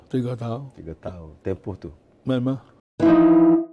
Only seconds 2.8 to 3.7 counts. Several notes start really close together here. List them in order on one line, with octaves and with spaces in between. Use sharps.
E3 E4 F3 D#4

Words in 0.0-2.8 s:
Tiga tahun. Tiga tahun. Tempoh tu. Memang